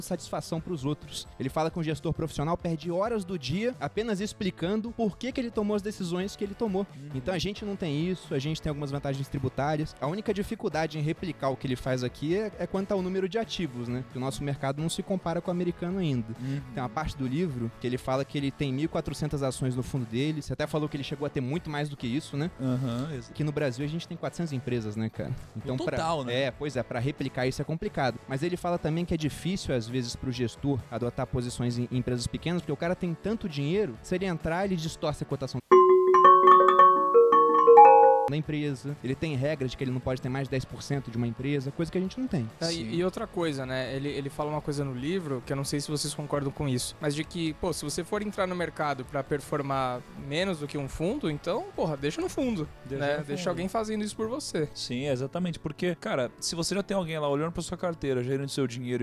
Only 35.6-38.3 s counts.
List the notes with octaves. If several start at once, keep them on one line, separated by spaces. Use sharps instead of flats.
F#4 C6
F#4
F#4
C6
C#5 C#6
F#4 C#6
D#6
C#5
D#6
C#5 C#6
D#4
A#4
D#4 C#6
D#4
C#6
C6
A#4
G#5
C5 A#5
C5